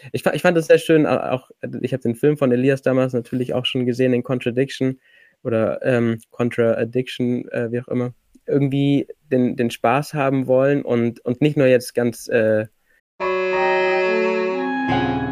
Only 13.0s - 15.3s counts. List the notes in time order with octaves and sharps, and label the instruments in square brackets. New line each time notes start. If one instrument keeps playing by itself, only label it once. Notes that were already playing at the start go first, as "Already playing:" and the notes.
[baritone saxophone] F#3 [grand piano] D5 B5 C#6
[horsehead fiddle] D#5 G5 [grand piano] A#5
[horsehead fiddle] A3
C4 G#5
[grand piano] D#1 C#3 F#5 [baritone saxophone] F3